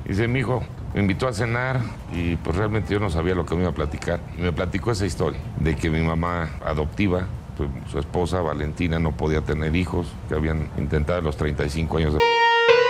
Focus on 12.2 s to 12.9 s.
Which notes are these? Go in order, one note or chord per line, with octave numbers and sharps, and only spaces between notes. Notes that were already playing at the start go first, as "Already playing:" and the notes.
Already playing: A#4
B4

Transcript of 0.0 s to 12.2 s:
Dice, mi hijo, me invitó a cenar y pues realmente yo no sabía lo que me iba a platicar. Y me platicó esa historia de que mi mamá adoptiva pues, su esposa Valentina no podía tener hijos, que habían intentado los 35 años de